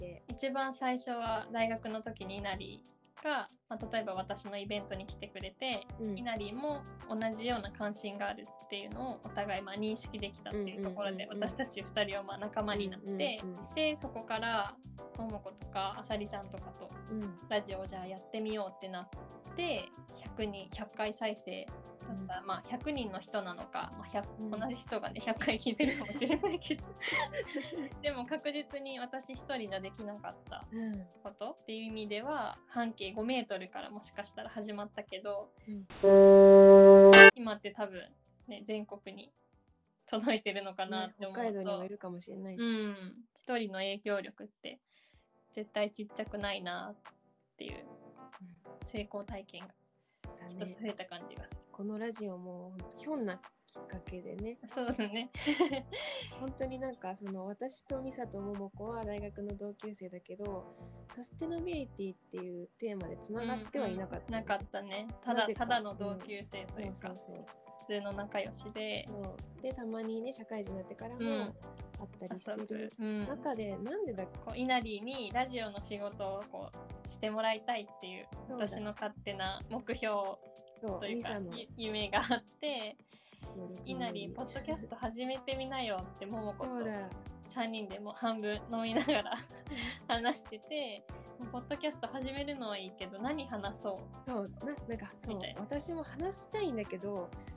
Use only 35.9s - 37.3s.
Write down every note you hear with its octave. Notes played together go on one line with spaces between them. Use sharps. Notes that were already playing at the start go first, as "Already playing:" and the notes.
G3
G4 A4